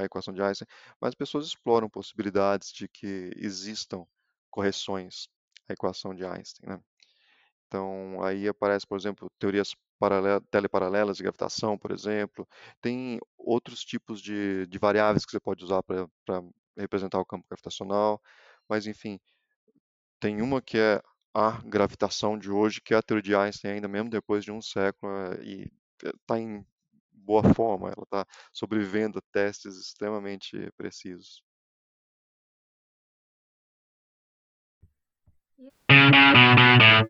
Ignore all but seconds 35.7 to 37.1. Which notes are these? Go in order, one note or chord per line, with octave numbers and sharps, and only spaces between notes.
C#3
C#3
B2
B2
A2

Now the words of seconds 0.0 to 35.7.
a equação de Einstein, mas as pessoas exploram possibilidades de que existam correções à equação de Einstein, né? Então, aí aparece, por exemplo, teorias teleparalelas de gravitação, por exemplo. Tem outros tipos de, de variáveis que você pode usar para representar o campo gravitacional, mas enfim, tem uma que é a gravitação de hoje, que é a teoria de Einstein, ainda mesmo depois de um século, é, e está em boa forma, ela está sobrevivendo a testes extremamente precisos. E